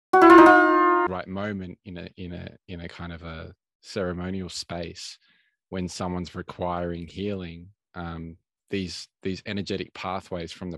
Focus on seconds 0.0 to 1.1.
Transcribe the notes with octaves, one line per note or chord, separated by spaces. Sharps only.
F#4
E4
F4
D#4
F4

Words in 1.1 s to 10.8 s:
right moment in a in a in a kind of a ceremonial space when someone's requiring healing um these these energetic pathways from the